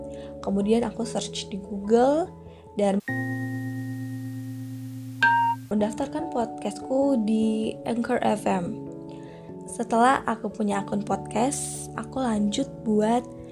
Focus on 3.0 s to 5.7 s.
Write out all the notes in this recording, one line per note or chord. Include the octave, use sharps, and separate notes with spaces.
A#2 C4 A#6
A#5 G6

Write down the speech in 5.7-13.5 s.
mendaftarkan podcastku di Anchor FM. Setelah aku punya akun podcast, aku lanjut buat